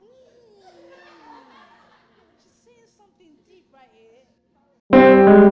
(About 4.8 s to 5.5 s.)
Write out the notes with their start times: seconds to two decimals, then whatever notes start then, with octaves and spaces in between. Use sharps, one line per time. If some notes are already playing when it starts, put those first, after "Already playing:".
4.92 G3 C4
5.27 G#3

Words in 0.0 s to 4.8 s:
me. Mm, she's saying something deep right here.